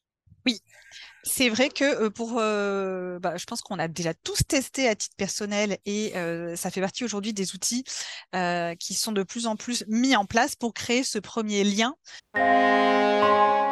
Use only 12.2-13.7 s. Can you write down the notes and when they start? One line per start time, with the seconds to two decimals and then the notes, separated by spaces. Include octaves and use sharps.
12.36 G#3 C4 F5 A#6
13.22 C#4 C6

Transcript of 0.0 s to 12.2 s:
Oui, c'est vrai que euh, pour, euh, bah, je pense qu'on a déjà tous testé à titre personnel et euh, ça fait partie aujourd'hui des outils qui sont de plus en plus mis en place pour créer ce premier lien